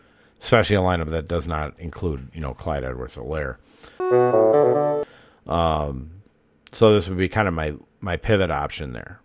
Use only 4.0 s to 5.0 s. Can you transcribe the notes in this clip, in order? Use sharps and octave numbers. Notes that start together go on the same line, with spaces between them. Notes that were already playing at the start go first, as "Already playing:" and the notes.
Already playing: F#4
B2
A2
D3 A4
B2
D3